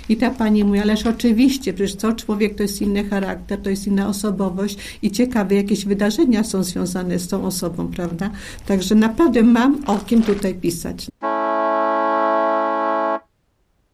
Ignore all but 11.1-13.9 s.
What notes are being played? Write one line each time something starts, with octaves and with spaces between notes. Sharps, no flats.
A3 C#4 E4